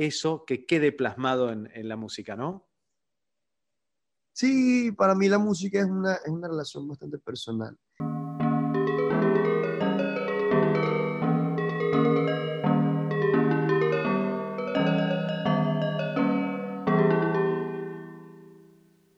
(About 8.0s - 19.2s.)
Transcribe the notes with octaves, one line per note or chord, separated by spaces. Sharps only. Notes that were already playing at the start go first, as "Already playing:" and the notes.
Already playing: D#3 A#3 C#4
D#3 A#3 C#4
G4
G#4
B4
E3 G#3 B3 E4
G4
G#4
A#4
C#5
G3 C#4 D#5
C#5
B4
G#4
G#4
D#3 G3 B3 G4
E4
B4
A#4
B4
E3 A#3 C#4
G#4
G#4
A#4
D#3 A#3 C#4 A#4
A#4
B4
D#5
D#3 G3 A#3 C#4
G#4
G4
D#3 A#3 C#4 E4
E4
G4
A#4
C#5
G3 B3
B4
C#5
E3 G3 C#4 D#5
C#5
D#5
C#5
D#5
D#3 G3 B3 E5
D#5
C#5
G3 A#3 C#4 B4
E3 G3 B3 G#4
G4
E4
E4
G4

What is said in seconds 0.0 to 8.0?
eso que quede plasmado en, la música, ¿no? Sí, para mí la música es una, es una relación bastante personal,